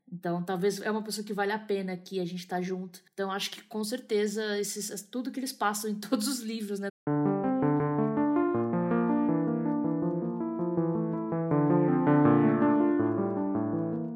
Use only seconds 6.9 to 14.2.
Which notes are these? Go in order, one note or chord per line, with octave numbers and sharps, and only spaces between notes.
D3
G3
C4
D3
D3
A3
D4
F4
A#2
F3
A#3
D4
E3
A#3
D4
E3
F3
A#3
E4
F3
E3
A3
E4
E3
D3
F3
C4
D3
A#2
A3
D4
F4
A2
G3
D4
A2
E3
A#3